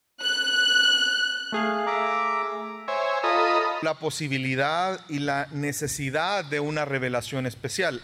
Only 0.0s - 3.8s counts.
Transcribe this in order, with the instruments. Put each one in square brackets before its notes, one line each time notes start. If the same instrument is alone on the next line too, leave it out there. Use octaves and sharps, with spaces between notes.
[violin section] F#6
[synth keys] A3 G#4 F5
[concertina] E5 A#5 D6
[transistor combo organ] C5 C#5 E5 G#5
F4 A4 D#5 A#5 B5 D#6